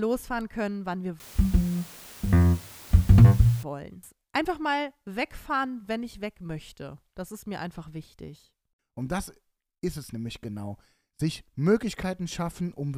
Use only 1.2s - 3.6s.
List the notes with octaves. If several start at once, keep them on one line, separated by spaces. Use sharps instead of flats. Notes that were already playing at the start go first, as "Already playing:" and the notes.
G3
F3
G2
F2
F2
G2
A#2
G2
A#2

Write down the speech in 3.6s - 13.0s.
wollen. Einfach mal wegfahren, wenn ich weg möchte. Das ist mir einfach wichtig. Und das ist es nämlich genau. Sich Möglichkeiten schaffen, um